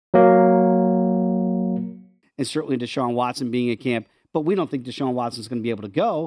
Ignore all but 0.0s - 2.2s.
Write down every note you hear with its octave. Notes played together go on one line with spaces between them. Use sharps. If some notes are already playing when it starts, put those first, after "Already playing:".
F#3 A#3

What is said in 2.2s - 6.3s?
and certainly Deshaun Watson being at camp. But we don't think Deshaun Watson's going to be able to go.